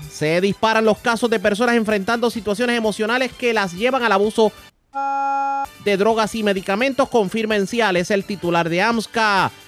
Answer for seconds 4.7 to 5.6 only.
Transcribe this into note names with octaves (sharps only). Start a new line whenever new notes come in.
C#4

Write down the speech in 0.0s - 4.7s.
Se disparan los casos de personas enfrentando situaciones emocionales que las llevan al abuso